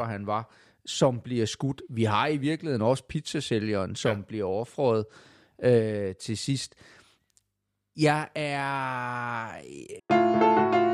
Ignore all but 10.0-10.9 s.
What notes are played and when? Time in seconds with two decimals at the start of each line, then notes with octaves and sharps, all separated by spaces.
10.10 A2 F4
10.34 A2
10.41 A4
10.57 A2 F#4
10.72 F4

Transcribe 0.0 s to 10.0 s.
han var, som bliver skudt. Vi har i virkeligheden også pizzasælgeren, som ja. bliver offret øh, til sidst. Jeg er,